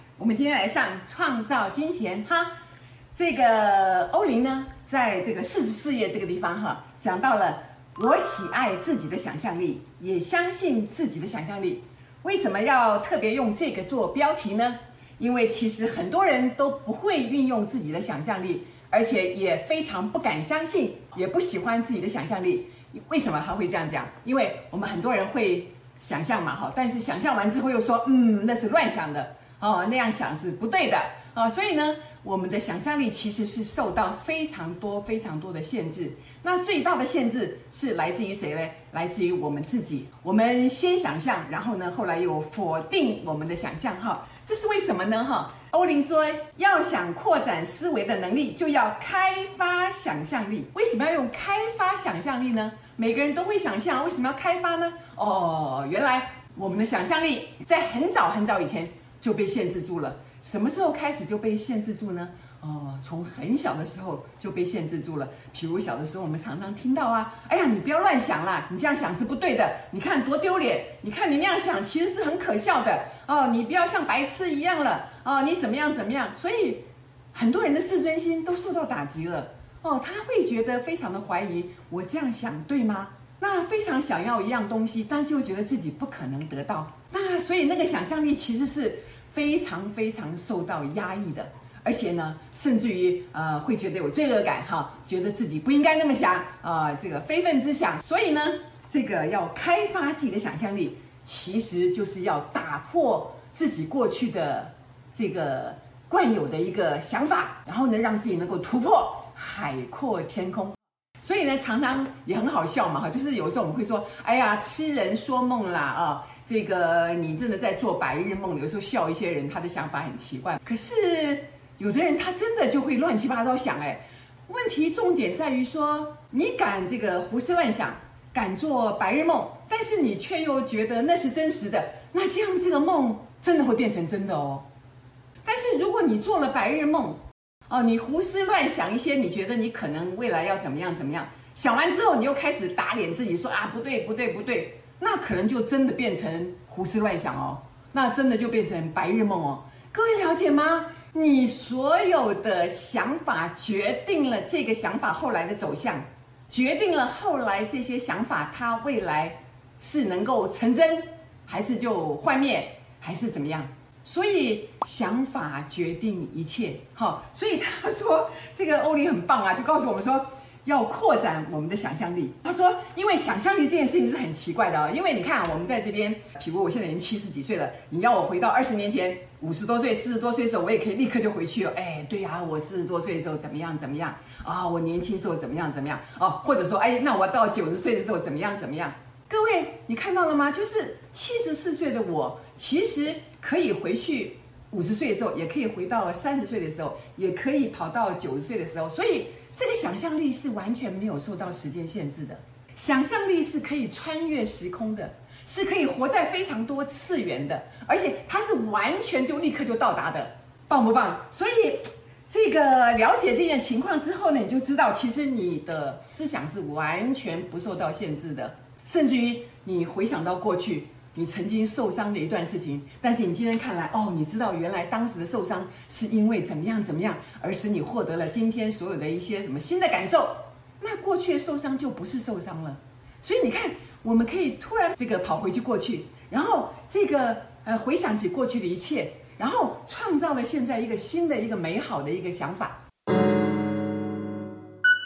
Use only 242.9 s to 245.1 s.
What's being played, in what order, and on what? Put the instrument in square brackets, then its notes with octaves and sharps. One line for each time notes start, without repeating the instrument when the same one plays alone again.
[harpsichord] G#2 D3 F#3
[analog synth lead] F#6